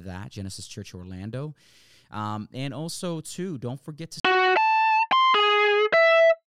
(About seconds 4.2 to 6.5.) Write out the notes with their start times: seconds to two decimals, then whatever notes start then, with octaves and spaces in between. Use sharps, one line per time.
4.25 F#4
4.57 A5
5.12 C6
5.35 G#4
5.94 E5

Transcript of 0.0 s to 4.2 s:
that Genesis Church Orlando. Um, and also, too, don't forget to